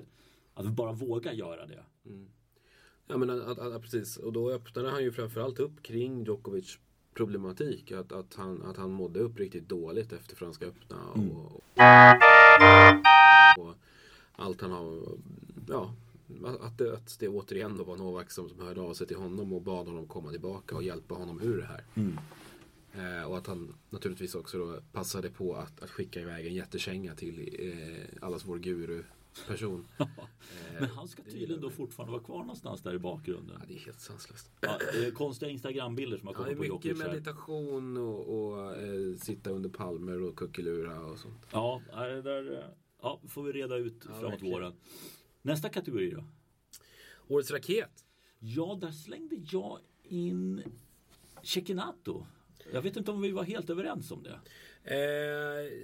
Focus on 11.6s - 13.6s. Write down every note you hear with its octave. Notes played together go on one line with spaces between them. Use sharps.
B2 B3 D#5 G#5 B5
A#4 D5 D#5 F5 A5
G2 A#4 D#5 C6 D6 A6
G5 A#5 D#6 G6